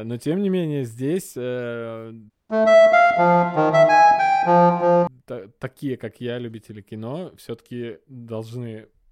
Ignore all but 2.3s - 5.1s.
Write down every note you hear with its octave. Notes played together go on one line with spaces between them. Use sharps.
A3
E5
F5
F3
D#3
E5
G#5
G5
F3
F3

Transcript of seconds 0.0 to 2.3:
Но тем не менее, здесь э,